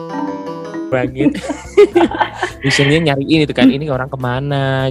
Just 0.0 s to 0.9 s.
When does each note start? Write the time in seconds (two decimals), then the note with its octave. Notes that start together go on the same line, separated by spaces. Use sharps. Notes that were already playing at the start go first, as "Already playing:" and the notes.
Already playing: E3
0.10 G3 C#4
0.18 D4
0.28 G2
0.47 E3
0.65 G#3
0.74 E4